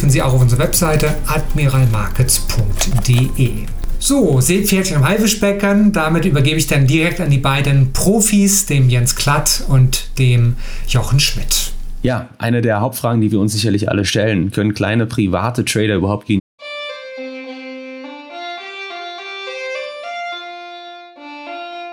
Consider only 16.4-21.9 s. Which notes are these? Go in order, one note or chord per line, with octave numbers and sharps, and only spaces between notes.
D5
C5
C4
C4
D4
F4
G4
F4
G4
C5
D5
F5
F4
D4
F4